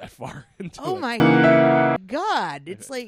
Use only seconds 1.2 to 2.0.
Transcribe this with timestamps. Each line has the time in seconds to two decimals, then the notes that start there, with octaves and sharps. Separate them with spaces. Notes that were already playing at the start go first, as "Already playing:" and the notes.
Already playing: C#3 E3 A#3 D#4 F#5
1.44 E5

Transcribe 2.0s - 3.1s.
god. It's like